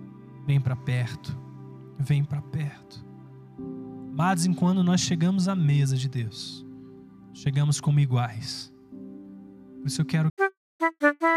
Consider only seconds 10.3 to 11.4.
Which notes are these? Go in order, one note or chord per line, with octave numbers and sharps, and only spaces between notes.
G4
E4
D4
E4